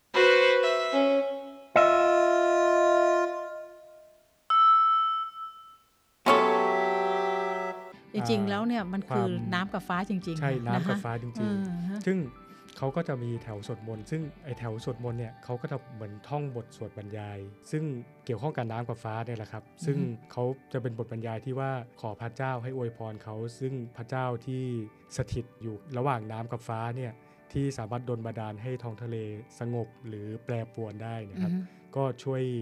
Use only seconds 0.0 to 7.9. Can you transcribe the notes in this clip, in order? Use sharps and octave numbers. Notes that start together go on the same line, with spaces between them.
F#4 B4 C5
E5
C#4
F4 D#5 E5
E6
F#3 G#3 B3 C#4 G4 A4 C#5 E5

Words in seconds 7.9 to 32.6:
จริง ๆ แล้วเนี่ยมันคือความน้ำกับฟ้าจริง ๆ ใช่น้ำกับะคะฟ้าจเอริงอฮะๆซึ่งเขาก็จะมีแถวสวดมนต์ซึ่งไอแถวสวดมนต์เนี่ยเขาก็จะเหมือนท่องบทสวดบรรยายซึ่งเกี่ยวข้องกับน้ำกับฟ้าเนี่ยแหละครับ ซึ่งเขาจะเป็นบทบรรยายที่ว่าขอพระเจ้าให้อวยพรเขาซึ่งพระเจ้าที่สถิตอยู่ระหว่างน้ำกับฟ้าเนี่ยที่สามารถดลบันดาลให้ท้องทะเลสงบหรือแปรปรวนได้เนะครับอือฮึก็ช่วย